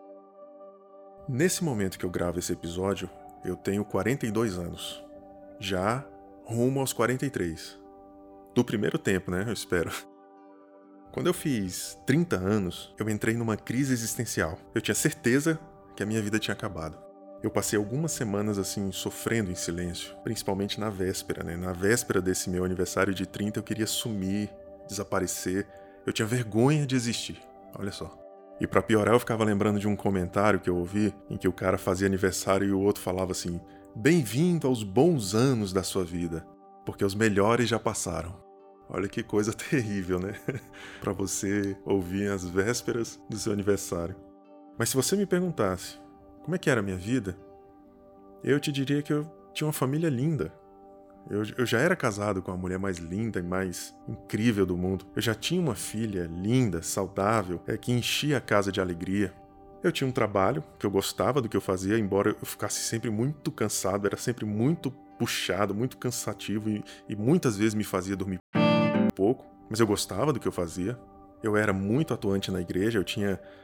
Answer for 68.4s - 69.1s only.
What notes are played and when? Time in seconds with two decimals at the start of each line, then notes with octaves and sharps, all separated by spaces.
68.55 B1 A2 E3 A3 D4
68.94 A2 G3 C4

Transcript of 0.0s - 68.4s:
Nesse momento que eu gravo esse episódio, eu tenho 42 anos, já rumo aos 43. Do primeiro tempo, né? Eu espero. Quando eu fiz 30 anos, eu entrei numa crise existencial. Eu tinha certeza que a minha vida tinha acabado. Eu passei algumas semanas assim sofrendo em silêncio, principalmente na véspera, né? Na véspera desse meu aniversário de 30 eu queria sumir, desaparecer. Eu tinha vergonha de existir. Olha só. E para piorar, eu ficava lembrando de um comentário que eu ouvi em que o cara fazia aniversário e o outro falava assim: "Bem-vindo aos bons anos da sua vida, porque os melhores já passaram". Olha que coisa terrível, né? para você ouvir as vésperas do seu aniversário. Mas se você me perguntasse como é que era a minha vida? Eu te diria que eu tinha uma família linda. Eu, eu, já era casado com a mulher mais linda e mais incrível do mundo. Eu já tinha uma filha linda, saudável, é, que enchia a casa de alegria. Eu tinha um trabalho que eu gostava do que eu fazia, embora eu ficasse sempre muito cansado, era sempre muito puxado, muito cansativo e, e muitas vezes me fazia dormir